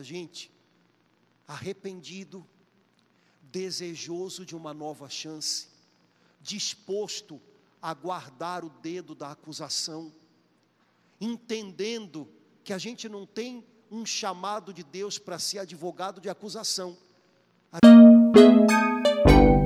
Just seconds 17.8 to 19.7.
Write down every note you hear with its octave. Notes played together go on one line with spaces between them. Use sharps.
A#3 D#5
A3 B3 G#4 D#5 E5
A5 D#6 G6 G#6 C#7 D#7
D5
G1 C2 D3 B4 G5 C#7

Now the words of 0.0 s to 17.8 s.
gente arrependido, desejoso de uma nova chance, disposto a guardar o dedo da acusação, entendendo que a gente não tem um chamado de Deus para ser advogado de acusação, a